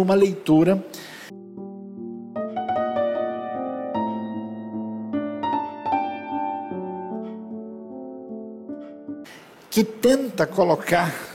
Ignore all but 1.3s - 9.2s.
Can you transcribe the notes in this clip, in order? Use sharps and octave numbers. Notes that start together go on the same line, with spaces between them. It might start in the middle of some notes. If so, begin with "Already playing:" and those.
Already playing: A#2 G3
G3
A#2
A3 D#5
F#5
F#5
A#2 D#5
D5
A#2 D#5
C4
A2 A#5
A2
A2
D4
A#5
D4 A5
A5
D4 G5
D4
F#3
A3
A3
C4
A3
D4
D4